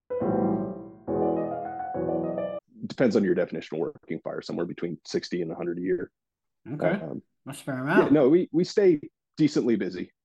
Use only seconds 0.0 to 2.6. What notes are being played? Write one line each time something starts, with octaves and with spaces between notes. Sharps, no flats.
B4
B1 A2 E3 G3 C5
E2 B2 G#3 C#5
D5
D#5
F5
F#5
F#5
E2 B2 F#3 C#5
D5
D#5
D5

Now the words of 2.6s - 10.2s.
depends on your definition of working fire, somewhere between 60 and 100 a year. Okay. Um, That's fair amount. Yeah, no, we, we stay decently busy.